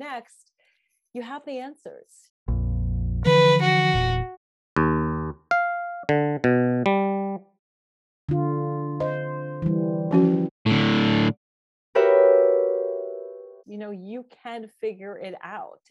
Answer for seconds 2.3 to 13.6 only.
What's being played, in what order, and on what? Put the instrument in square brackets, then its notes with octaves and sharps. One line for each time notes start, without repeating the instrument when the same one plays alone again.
[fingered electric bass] A#1 F2
[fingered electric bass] D3 E3 F3 [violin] B4
[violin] F#4
[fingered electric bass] E1 A#2
[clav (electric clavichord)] D#2
F5
D3
B2
G3
[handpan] D3 F4
[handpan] C5 [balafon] D#5
[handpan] E3 G3
[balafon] F3 C#4 F#4
[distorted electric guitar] A2 D3
[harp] F#4 G4 A#4 B4 C#5 E5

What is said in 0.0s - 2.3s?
next, you have the answers.